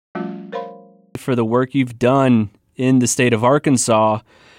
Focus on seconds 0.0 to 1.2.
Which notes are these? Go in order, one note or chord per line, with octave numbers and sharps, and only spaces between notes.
F3 G3 A3 C#4 F4 F#4
A#4 C5 C#5 F5 B5 C6